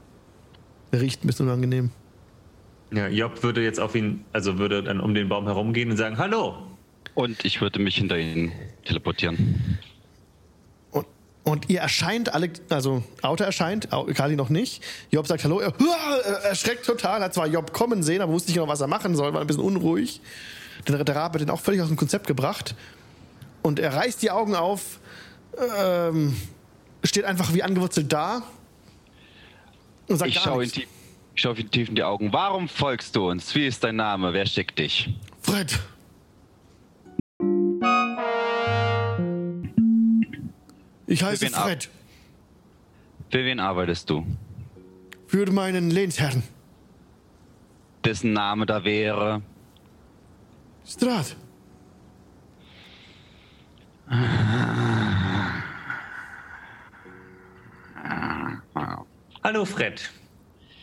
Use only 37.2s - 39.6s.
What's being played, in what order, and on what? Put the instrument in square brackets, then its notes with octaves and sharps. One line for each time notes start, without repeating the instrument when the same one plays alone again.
[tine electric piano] G3 D4 F4
[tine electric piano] A#3 [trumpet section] C#5 F#5 D#6
[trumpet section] G#3 A#3 [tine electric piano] E5 B5
[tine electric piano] G#2
F3